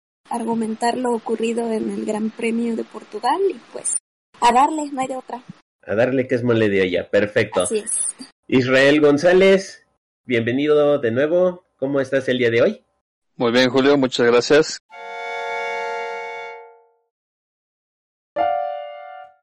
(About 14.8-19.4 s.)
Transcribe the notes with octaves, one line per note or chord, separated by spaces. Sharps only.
A#4 C#5 F5 F#5 A5
D5 F5 F#5